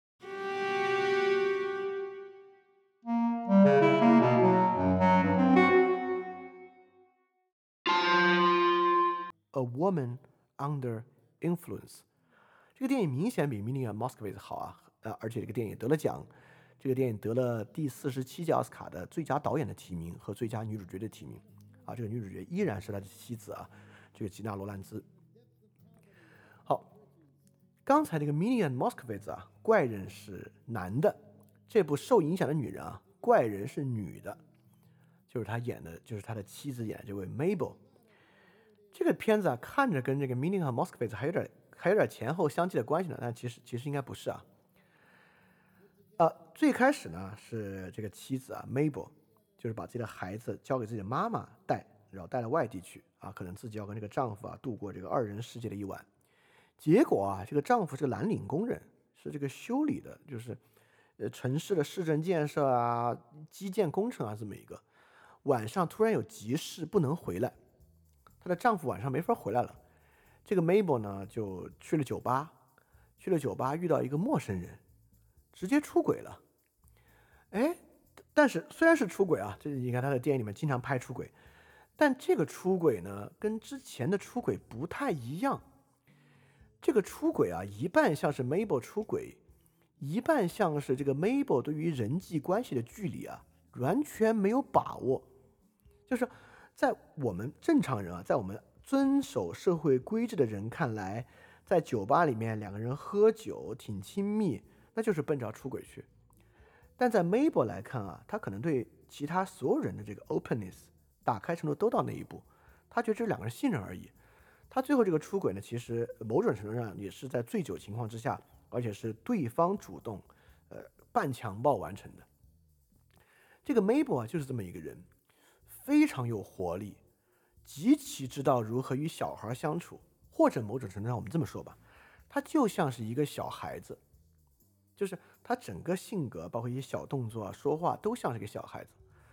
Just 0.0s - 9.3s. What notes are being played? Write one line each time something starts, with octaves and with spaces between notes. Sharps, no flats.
F#4 G4
A#3
G3
C#3
E4
A#3
B2
F#3
F#2
F#3
G2
C4
F#4
F4 A5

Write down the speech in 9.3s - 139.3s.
，A Woman Under Influence。这个电影明显比《Mini》和 Moscow》好啊，呃，而且这个电影得了奖。这个电影得了第四十七届奥斯卡的最佳导演的提名和最佳女主角的提名，啊，这个女主角依然是他的妻子啊，这个吉娜罗兰兹。好，刚才那个 Mini and Moscovitz 啊，怪人是男的，这部受影响的女人啊，怪人是女的，就是他演的，就是他的妻子演的这位 Mabel。这个片子啊，看着跟这个 Mini 和 Moskovitz 还有点还有点前后相继的关系呢，但其实其实应该不是啊。呃，最开始呢是这个妻子啊，Mabel，就是把自己的孩子交给自己的妈妈带，然后带到外地去啊，可能自己要跟这个丈夫啊度过这个二人世界的一晚。结果啊，这个丈夫是个蓝领工人，是这个修理的，就是呃城市的市政建设啊、基建工程啊这么一个。晚上突然有急事不能回来，她的丈夫晚上没法回来了。这个 Mabel 呢就去了酒吧，去了酒吧遇到一个陌生人。直接出轨了，哎，但是虽然是出轨啊，这你看他的电影里面经常拍出轨，但这个出轨呢，跟之前的出轨不太一样。这个出轨啊，一半像是 Mabel 出轨，一半像是这个 Mabel 对于人际关系的距离啊，完全没有把握。就是在我们正常人啊，在我们遵守社会规制的人看来，在酒吧里面两个人喝酒挺亲密。那就是奔着出轨去，但在 Mabel 来看啊，他可能对其他所有人的这个 openness 打开程度都到那一步，他觉得这两个人信任而已，他最后这个出轨呢，其实某种程度上也是在醉酒情况之下，而且是对方主动，呃，半强暴完成的。这个 Mabel 啊，就是这么一个人，非常有活力，极其知道如何与小孩相处，或者某种程度上我们这么说吧，他就像是一个小孩子，就是他整个性格，包括一些小动作啊，说话都像是个小孩子，